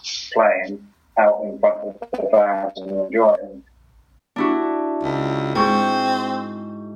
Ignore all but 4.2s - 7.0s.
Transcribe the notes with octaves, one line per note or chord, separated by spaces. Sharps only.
D4 E4 F#4
C#2
G#2 C4 C#6 G6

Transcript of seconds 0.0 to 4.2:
playing out in front of the fans and enjoying.